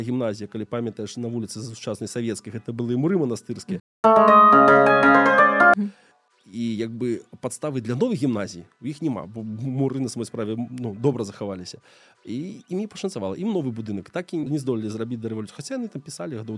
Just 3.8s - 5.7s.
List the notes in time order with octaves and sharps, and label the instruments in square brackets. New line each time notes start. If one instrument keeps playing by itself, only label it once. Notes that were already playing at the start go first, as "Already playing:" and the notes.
[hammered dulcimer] A3
G#3
D#5
C#3
C#3
G#5
C#3
C5
C5
D5
F4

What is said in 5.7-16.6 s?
Mm -hmm. і як бы падставы для новых гімназій у іх няма бо муры на самой справе ну добра захаваліся. І імі пашанцавала. Ім новы будынак так і не здолелі зрабіць да рэвалюцыю хаця яны там пісалі гадоў